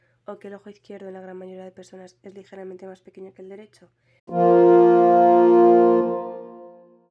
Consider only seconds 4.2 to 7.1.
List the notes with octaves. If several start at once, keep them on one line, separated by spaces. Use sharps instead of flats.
F3 A#3 F4